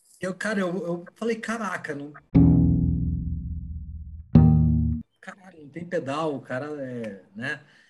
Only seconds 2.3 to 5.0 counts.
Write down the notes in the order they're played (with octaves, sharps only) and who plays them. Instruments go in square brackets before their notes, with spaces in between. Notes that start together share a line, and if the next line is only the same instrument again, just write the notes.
[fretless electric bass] D#1 B1 E2 C#4
D#2 A2 D#3 A#3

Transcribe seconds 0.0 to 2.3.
eu, cara, eu, eu falei, caraca, não,